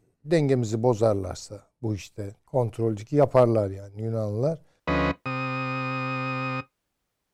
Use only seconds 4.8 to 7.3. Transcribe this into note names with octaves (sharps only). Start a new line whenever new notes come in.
D2 F3 C#4 B4 D#5
C3 D#6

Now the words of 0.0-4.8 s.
dengemizi bozarlarsa bu işte kontrolcü ki yaparlar yani Yunanlılar.